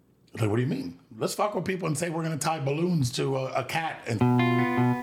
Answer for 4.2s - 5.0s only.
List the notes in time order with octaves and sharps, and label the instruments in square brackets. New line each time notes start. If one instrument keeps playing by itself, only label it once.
[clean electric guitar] B2
F4
B3
B2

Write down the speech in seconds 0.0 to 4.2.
Like, what do you mean? Let's fuck with people and say we're gonna tie balloons to a, a cat and